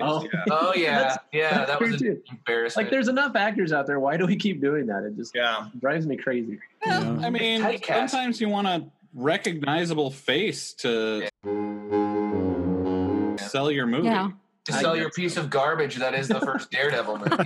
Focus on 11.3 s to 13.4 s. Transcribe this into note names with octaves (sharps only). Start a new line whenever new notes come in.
G#2
G#2
G#2
F#2
F2
F#2
F#2
G#2